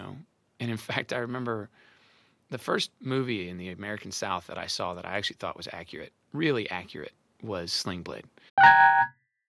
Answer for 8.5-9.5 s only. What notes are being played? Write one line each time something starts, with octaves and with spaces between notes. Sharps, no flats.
G5 A#5 F#6 G#6